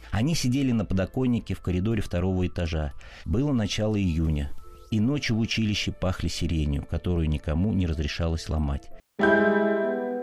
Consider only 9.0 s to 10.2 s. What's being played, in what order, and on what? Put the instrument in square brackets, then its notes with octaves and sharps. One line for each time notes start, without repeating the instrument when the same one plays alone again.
[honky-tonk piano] G3 E4 G6 [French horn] G#3
[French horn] B3